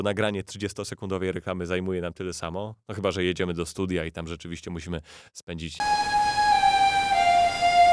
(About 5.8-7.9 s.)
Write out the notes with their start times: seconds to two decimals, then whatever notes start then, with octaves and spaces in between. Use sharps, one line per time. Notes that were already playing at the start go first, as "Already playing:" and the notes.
Already playing: G#5
6.19 G#5
6.51 G5
7.15 F5
7.46 F5